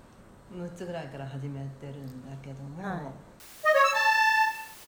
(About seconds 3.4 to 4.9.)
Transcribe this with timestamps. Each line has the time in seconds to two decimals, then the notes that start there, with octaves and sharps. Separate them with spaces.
3.65 D#5
3.75 C#5
3.84 E6
3.94 A5